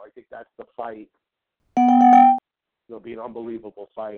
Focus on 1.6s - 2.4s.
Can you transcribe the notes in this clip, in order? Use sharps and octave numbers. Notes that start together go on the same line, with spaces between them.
B3 F#5
G5
B3 F#5
G5